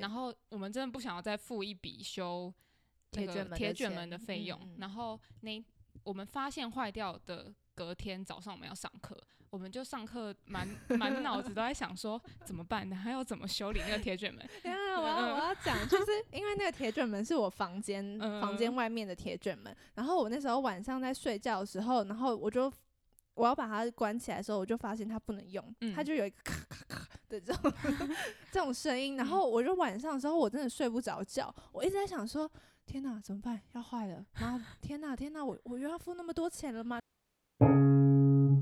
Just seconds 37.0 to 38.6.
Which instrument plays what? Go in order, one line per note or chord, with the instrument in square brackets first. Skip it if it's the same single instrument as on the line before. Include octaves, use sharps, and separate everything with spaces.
[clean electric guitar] C#3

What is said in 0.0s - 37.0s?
然后我们真的不想要再付一笔修那个铁卷门的钱铁卷门的费用，嗯。嗯。然后那我们发现坏掉的隔天早上我们要上课，我们就上课满满脑子都在想说怎么办呢？还要怎么修理那个铁卷门？等一下，我要我要讲，就是因为那个铁卷门是我房间嗯房间外面的铁卷门，然后我那时候晚上在睡觉的时候，然后我就我要把它关起来的时候，我就发现它不能用，嗯它就有一个咔咔咔的这种这种声音，然后我就晚上的时候我真的睡不着觉，我一直在想说。天哪，怎么办？要坏了！然后天哪，天哪，我我又要付那么多钱了吗？